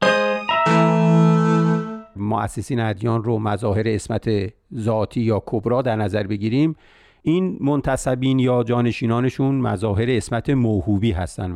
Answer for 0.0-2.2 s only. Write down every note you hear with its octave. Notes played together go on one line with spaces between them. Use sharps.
G#3 C5 D#6
E5 A#5
E3 A3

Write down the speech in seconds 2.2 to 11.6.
مؤسسین ادیان رو مظاهر اسمت ذاتی یا کبرا در نظر بگیریم این منتصبین یا جانشینانشون مظاهر اسمت موهوبی هستند